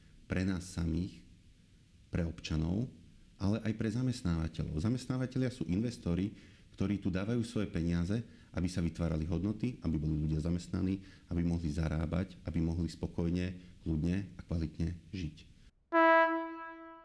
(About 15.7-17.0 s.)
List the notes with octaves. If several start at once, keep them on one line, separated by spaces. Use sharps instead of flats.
E4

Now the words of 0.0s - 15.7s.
pre nás samých, pre občanov, ale aj pre zamestnávateľov. Zamestnávateľia sú investori, ktorí tu dávajú svoje peniaze, aby sa vytvárali hodnoty, aby boli ľudia zamestnaní, aby mohli zarábať, aby mohli spokojne, kľudne a kvalitne žiť.